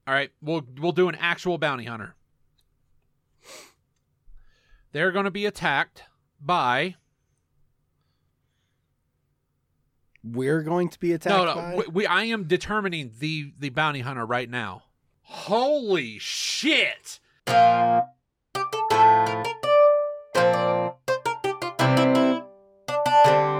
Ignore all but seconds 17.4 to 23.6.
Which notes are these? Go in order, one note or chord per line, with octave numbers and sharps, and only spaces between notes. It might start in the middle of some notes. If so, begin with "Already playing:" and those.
A#2 F3 A#3 F4
G4
A4
A2 F3 A3 A4
A#4
A#4
D5
A#2 F3 C4 C5
D5
C5
A#4
G4
F4
C3 E3 G3 C4 E4
E4
E4
D4
D4
D3 G3 C4